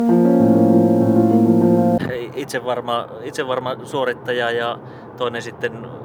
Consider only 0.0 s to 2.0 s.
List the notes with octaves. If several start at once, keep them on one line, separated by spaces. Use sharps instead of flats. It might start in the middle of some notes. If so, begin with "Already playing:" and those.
Already playing: A#3
F3
C#4
A2
A#3
F3
C#4
A2
F4
A#3
F3
F3
F4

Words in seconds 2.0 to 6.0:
itsevarma, itsevarma suorittaja ja toinen sitten